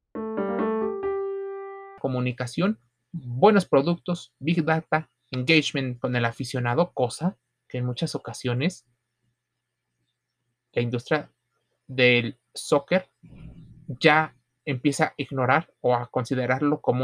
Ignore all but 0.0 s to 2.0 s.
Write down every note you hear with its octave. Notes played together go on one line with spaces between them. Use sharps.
A3
G3
A#3
A3
G4
G4